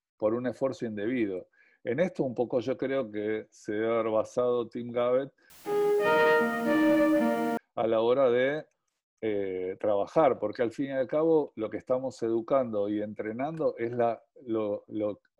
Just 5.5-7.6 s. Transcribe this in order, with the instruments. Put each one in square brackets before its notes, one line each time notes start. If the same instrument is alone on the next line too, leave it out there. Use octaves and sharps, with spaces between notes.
[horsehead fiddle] G#4
A#4 D#5
A#3
D#4 D5
A#3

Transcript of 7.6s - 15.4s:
a la hora de eh, trabajar, porque al fin y al cabo lo que estamos educando y entrenando es la, lo, lo